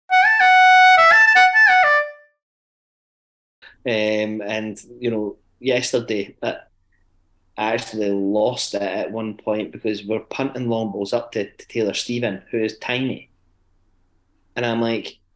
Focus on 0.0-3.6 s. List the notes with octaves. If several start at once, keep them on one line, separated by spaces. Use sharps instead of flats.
F#5
A5
F#5
E5
A5
A5
F#5
A5
F#5
D5